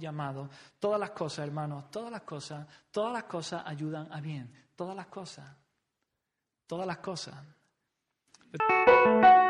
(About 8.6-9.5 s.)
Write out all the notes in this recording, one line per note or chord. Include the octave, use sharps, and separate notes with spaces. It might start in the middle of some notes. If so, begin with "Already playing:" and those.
Already playing: A4
F#4
F#4 B4
A3
F#4 F#5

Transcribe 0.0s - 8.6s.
llamados. Todas las cosas, hermanos, todas las cosas, todas las cosas ayudan a bien. Todas las cosas. Todas las cosas. Pero